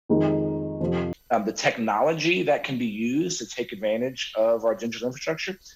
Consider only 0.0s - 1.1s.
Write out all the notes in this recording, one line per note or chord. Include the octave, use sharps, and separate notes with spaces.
F2 D#3 G#3 D#4
F2 C3 F3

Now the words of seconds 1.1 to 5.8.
um, the technology that can be used to take advantage of our digital infrastructure